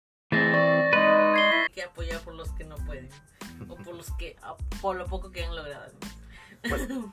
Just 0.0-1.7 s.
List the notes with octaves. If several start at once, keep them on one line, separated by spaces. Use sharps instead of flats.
E3 A3 C4 G#4 A6 A#6
D5 C#6
G#3 D#4 B4 A#6
G#6 C7 G7
E4 B6